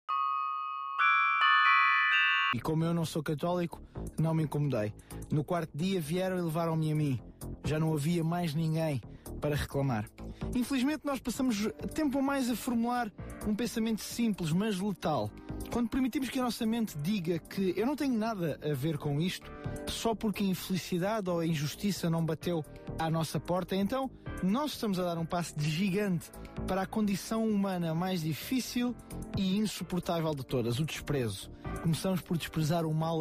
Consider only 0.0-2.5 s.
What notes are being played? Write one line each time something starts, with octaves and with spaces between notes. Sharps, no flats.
C#6 D#6
D6 E6 F#6 G#6 D7
C#6 D#6 A6 F#7
C#6 E6 B6 D7 D#7
G6 E7 F7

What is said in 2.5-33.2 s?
E como eu não sou católico, não me incomodei. No quarto dia vieram e levaram-me a mim. Já não havia mais ninguém para reclamar. Infelizmente, nós passamos tempo mais a formular um pensamento simples, mas letal. Quando permitimos que a nossa mente diga que eu não tenho nada a ver com isto, só porque a infelicidade ou a injustiça não bateu à nossa porta, então nós estamos a dar um passo de gigante para a condição humana mais difícil e insuportável de todas, o desprezo. Começamos por desprezar o mal